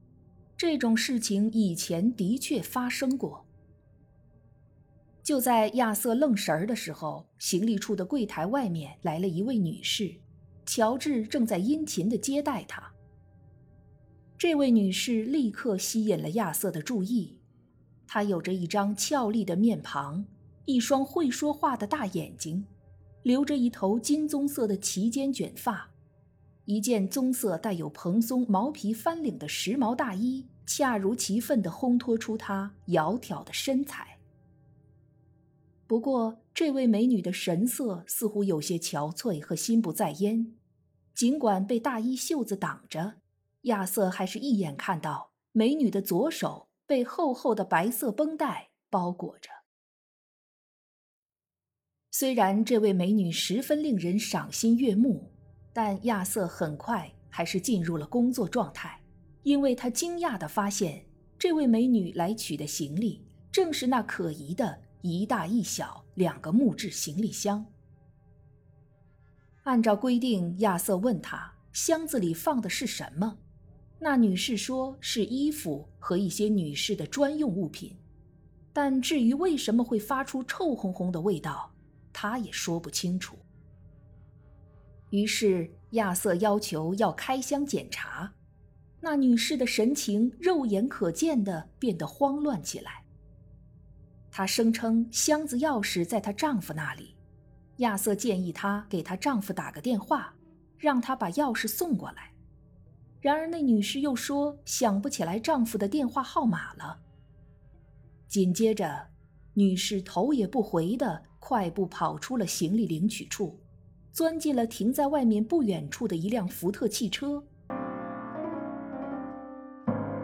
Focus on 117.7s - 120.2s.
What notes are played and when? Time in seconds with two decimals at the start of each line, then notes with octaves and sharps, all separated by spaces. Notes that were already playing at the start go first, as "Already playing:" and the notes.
Already playing: B1 A2 F#3 C4 D4
118.35 D#4
118.44 E4
118.52 C#4 D#4
118.92 C4
119.02 C#4
119.11 C4 D4
119.87 G#1 G#2 D#3 B3 C#4